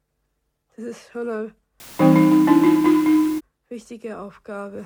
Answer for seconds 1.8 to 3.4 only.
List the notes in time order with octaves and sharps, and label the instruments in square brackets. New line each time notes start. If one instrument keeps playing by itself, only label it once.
[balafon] E3 G3 C4 D#4
D#4
D#4
D4 E4
D#4 F4
D#4 F4
D#4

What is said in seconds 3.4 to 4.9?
wichtige Aufgabe.